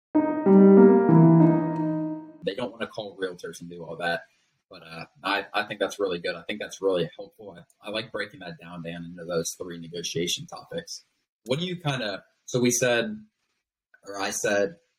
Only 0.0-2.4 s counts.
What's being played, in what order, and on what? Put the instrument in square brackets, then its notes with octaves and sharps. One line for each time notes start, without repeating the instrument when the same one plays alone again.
[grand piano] D#4
G3
A#3
E3
D#4